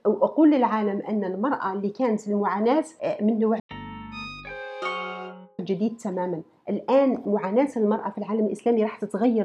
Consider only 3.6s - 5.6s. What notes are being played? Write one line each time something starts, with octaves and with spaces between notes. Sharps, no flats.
G1 A3 A4 A#5
D#6
G#4 C5 C#5 G5 G6
F#3 F#4 D#5 C#6 F6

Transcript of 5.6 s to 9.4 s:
جديد تماما الآن معاناه المرأة في العالم الإسلامي راح تتغير